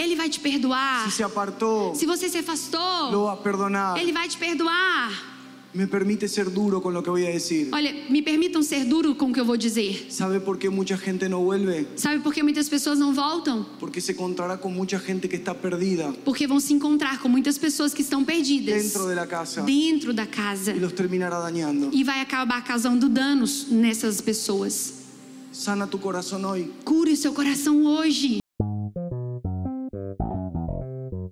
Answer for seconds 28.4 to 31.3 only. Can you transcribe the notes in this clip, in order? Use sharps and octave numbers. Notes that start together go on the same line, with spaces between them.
G#2
F3
B2
F#2
C4
G2
A1
F#2
E2
F1
C3
F#2